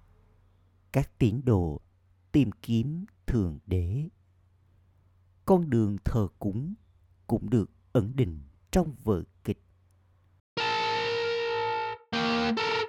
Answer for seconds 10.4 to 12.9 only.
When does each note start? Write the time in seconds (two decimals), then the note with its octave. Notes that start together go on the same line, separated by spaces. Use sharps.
10.57 A#4 A5
12.13 A#3 G5
12.57 A4 A#4